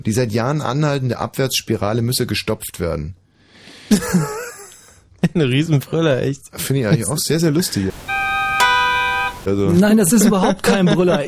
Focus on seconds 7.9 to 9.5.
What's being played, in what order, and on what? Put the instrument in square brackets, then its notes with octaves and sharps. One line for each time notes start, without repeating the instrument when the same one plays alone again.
[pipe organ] G5 D#6
[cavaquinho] B4